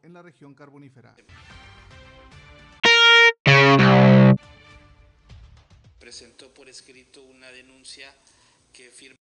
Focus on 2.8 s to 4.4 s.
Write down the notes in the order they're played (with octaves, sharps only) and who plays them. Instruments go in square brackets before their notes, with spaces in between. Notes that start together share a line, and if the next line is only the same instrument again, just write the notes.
[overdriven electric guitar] A#4
C#3
C2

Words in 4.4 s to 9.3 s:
Presentó por escrito una denuncia que firma